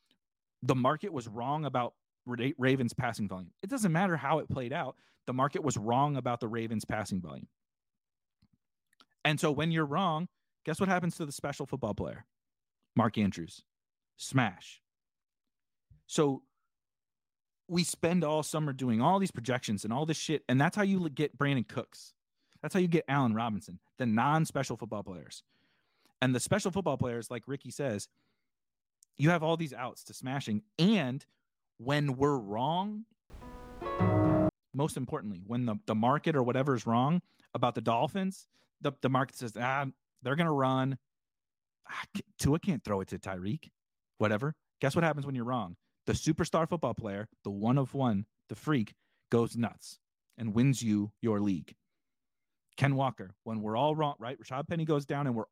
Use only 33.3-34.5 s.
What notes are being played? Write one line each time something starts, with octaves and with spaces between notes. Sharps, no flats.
B3
F4 A4 B4 C#5
E1 B1 G#2 F#3 F#4 B6
D#1 C#2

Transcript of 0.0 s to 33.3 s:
the market was wrong about Ravens passing volume. It doesn't matter how it played out. The market was wrong about the Ravens passing volume. And so when you're wrong, guess what happens to the special football player? Mark Andrews. Smash. So we spend all summer doing all these projections and all this shit. And that's how you get Brandin Cooks. That's how you get Allen Robinson, the non special football players. And the special football players, like Ricky says, you have all these outs to smashing. And when we're wrong,